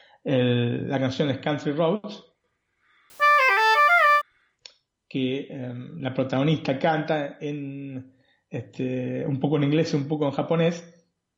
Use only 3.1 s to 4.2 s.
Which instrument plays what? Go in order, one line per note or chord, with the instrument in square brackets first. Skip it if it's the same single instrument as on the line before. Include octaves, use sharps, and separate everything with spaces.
[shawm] D5
C5
G4
A4
D5
F5
D5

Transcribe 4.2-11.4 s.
que em, la protagonista canta en este, un poco en inglés y un poco en japonés.